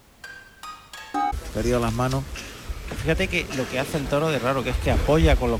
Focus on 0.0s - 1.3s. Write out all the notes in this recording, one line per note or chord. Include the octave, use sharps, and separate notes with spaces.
G6
D#6
C#5 A5
D4 F#5 D#6 E6